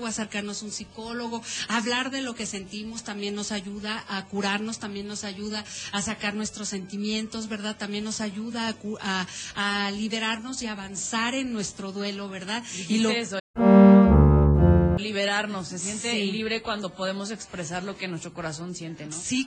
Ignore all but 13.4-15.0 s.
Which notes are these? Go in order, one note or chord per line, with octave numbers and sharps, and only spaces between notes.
G3 A#3
D2
F2 F3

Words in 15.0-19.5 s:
liberarnos, se siente libre cuando podemos expresar lo que nuestro corazón siente, ¿no? Sí,